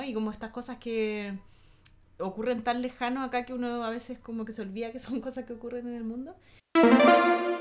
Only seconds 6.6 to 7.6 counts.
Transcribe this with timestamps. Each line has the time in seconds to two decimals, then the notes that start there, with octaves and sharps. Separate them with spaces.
6.75 E4
6.83 A#3
6.91 C4
7.00 D5
7.08 F4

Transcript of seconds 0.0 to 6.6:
Y como estas cosas que ocurren tan lejano acá que uno a veces como que se olvida que son cosas que ocurren en el mundo.